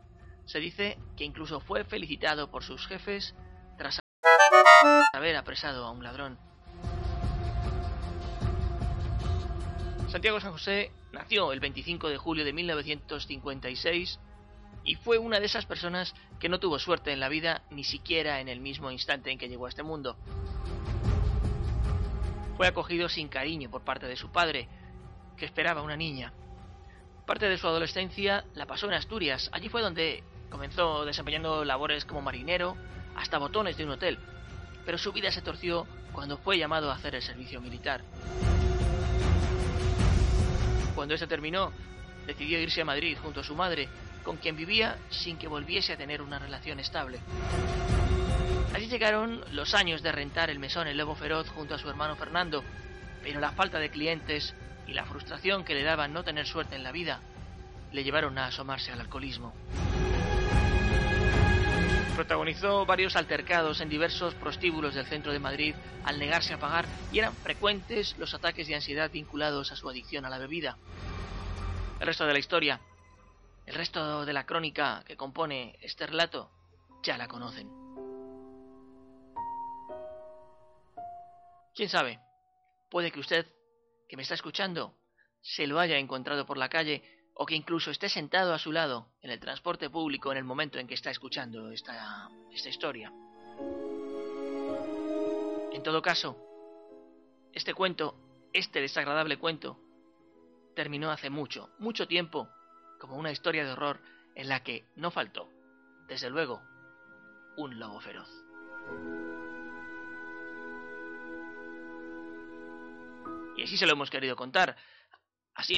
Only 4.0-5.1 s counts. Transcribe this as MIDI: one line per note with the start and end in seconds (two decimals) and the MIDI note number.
4.25 4.36 71
4.25 4.36 76
4.25 4.36 80
4.39 4.47 74
4.39 4.47 79
4.39 4.47 81
4.39 4.47 91
4.52 4.61 66
4.52 4.61 74
4.52 4.61 75
4.52 4.61 85
4.65 4.81 75
4.65 4.81 77
4.65 4.81 82
4.65 4.81 83
4.65 4.81 85
4.83 4.99 62
4.83 4.99 88
5.00 5.07 81
5.00 5.07 89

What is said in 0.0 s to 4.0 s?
Se dice que incluso fue felicitado por sus jefes tras